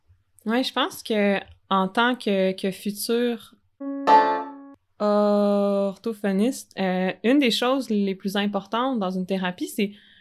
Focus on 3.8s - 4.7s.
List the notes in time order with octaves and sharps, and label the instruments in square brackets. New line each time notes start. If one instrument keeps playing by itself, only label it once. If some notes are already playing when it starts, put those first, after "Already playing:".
Already playing: [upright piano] C#4
[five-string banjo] F3 A3 D4 A4